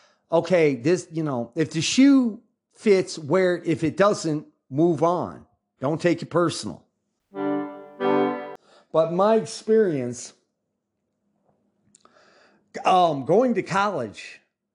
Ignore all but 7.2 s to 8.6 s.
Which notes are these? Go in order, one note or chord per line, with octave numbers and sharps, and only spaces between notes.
D3 G3 D4
D3 G3 B3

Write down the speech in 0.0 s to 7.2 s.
okay, this, you know, if the shoe fits, wear it. If it doesn't, move on. Don't take it personal.